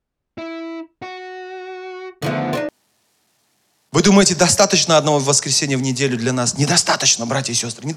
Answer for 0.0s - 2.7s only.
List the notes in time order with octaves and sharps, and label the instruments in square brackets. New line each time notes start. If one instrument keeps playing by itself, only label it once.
[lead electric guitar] E4
F#4
[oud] D3 F3 A3 [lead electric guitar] D#3 B3
[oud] C4 D4 D#4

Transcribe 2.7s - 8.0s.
Вы думаете, достаточно одного воскресенья в неделю для нас? Недостаточно, братья и сестры.